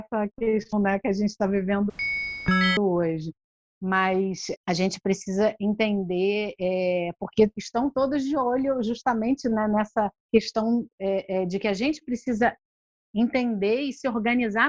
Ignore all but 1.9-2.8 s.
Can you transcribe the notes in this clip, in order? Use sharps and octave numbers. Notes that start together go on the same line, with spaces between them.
C#7
F#3 E6 G#6
B6 G7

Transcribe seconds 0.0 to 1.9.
essa questão né, que a gente está vivendo